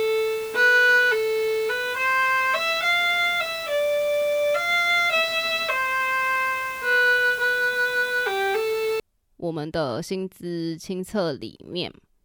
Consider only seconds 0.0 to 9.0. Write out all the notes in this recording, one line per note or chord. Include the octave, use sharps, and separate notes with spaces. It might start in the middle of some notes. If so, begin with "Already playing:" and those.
Already playing: A4
B4
A4
B4
C5
E5
F5
E5
D5
F5
E5
C5
B4
B4
G4
A4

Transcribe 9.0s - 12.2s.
我们的薪资清册里面，